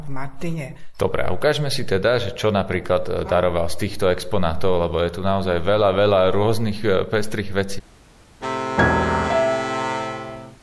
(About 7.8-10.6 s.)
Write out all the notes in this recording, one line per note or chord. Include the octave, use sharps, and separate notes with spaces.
A2 C3
E1 B1 G#6
E5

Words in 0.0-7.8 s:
v Martine. Dobre, a ukážme si teda, že čo napríklad e, daroval z týchto exponátov, lebo je tu naozaj veľa, veľa rôznych e, pestrých vecí.